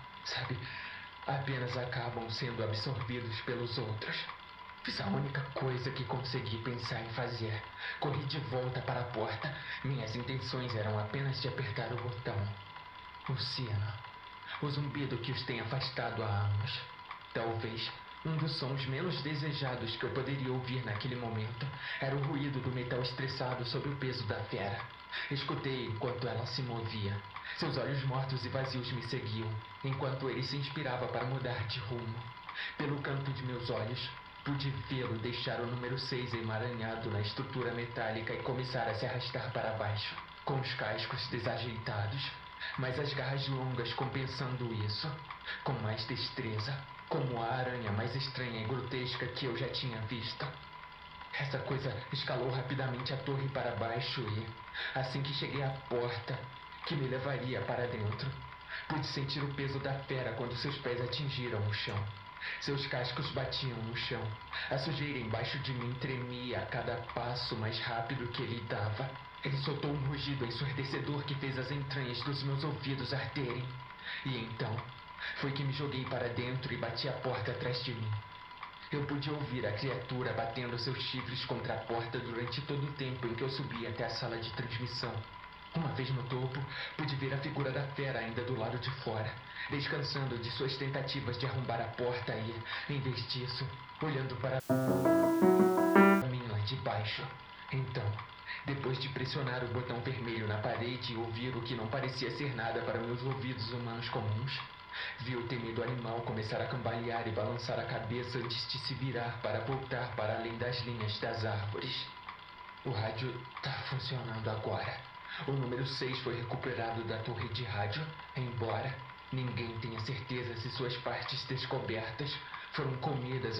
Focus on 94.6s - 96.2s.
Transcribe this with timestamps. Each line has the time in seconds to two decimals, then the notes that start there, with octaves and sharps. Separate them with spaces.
94.69 C3
94.87 F#2
95.05 E4
95.23 E4
95.42 F#3
95.59 F#3
95.77 E4
95.95 G3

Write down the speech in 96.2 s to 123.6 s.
mim lá de baixo. Então, depois de pressionar o botão vermelho na parede e ouvir o que não parecia ser nada para meus ouvidos humanos comuns, vi o temido animal começar a cambalear e balançar a cabeça antes de se virar para voltar para além das linhas das árvores. O rádio está funcionando agora. O número 6 foi recuperado da torre de rádio, embora ninguém tenha certeza se suas partes descobertas foram comidas